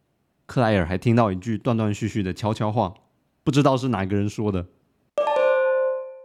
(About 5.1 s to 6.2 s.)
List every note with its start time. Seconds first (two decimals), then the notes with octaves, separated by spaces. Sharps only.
5.18 D5
5.27 A5
5.36 C5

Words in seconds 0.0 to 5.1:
克莱尔还听到一句断断续续的悄悄话，不知道是哪个人说的。